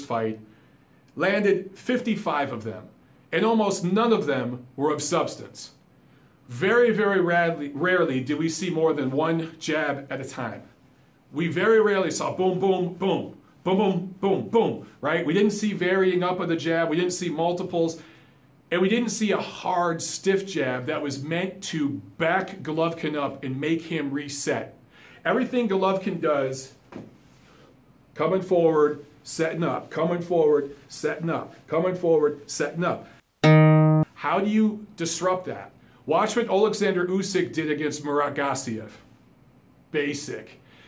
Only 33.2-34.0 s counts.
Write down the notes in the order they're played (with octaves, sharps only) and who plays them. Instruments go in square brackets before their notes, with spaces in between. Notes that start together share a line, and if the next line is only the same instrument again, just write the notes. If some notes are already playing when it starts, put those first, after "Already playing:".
[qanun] D#3